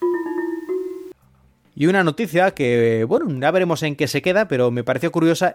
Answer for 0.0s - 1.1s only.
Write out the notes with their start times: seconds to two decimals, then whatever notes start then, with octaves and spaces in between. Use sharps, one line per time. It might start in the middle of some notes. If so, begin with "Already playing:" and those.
0.02 F4
0.14 E4
0.26 D#4
0.38 E4
0.69 F#4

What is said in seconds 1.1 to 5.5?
Y una noticia que, bueno, ya veremos en qué se queda, pero me pareció curiosa,